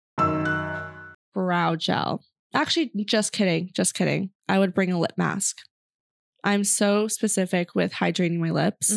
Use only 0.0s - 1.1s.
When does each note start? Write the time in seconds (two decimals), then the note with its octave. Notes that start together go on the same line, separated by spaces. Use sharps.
0.18 F#2 D#3 F#3 E6
0.45 F#6